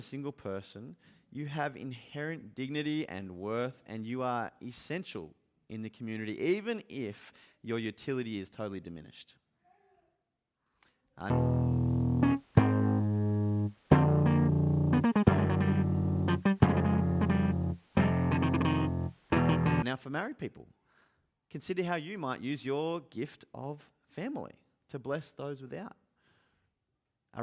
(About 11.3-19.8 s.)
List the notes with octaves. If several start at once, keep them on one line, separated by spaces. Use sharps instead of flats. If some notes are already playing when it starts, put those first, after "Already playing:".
Already playing: E2 B2
C#4
G#2 C4
F2 D3 C4
A#3
B3
A#3
G#3
F#2 D3 G3
G#3
F#3
G3
F3
G3
F2 C#3 A3
G#3
G3
G#3
G#3
G3
F2 C3 G3
D3
D#3
E3
D3
D#3
E2 B2 E3
D#3
D3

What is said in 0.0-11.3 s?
a single person, you have inherent dignity and worth, and you are essential in the community, even if your utility is totally diminished. Uh,